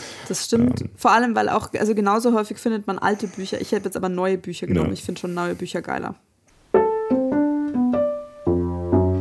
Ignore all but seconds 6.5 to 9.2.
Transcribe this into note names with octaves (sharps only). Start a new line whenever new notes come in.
A4
C4
D4
B3
D5
F2
F#2